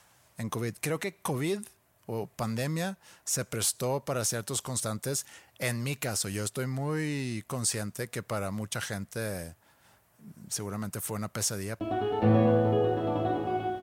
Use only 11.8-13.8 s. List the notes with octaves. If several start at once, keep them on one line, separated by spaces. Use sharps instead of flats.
E4
F#4
G#4
A4
A2 E3 B3 B4
C#5
B4
A4
G#4
F#4
E4
D4
E4
F#4
G#4
F#4
F#4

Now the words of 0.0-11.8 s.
en COVID. Creo que COVID o pandemia se prestó para ciertos constantes. En mi caso, yo estoy muy consciente que para mucha gente seguramente fue una pesadilla.